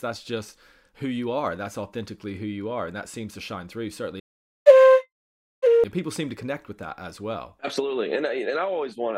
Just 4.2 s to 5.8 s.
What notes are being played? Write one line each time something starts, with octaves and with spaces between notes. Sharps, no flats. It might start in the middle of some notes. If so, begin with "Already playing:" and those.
D5
C5
C5
A#4